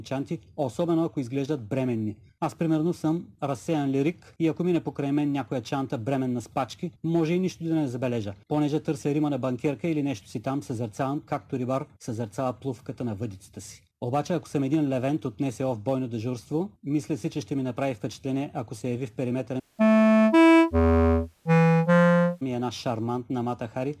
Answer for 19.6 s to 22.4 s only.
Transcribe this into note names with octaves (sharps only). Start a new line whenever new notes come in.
A3
E4
E2
E3
F3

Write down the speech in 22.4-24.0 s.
ми една шармантна Мата Хари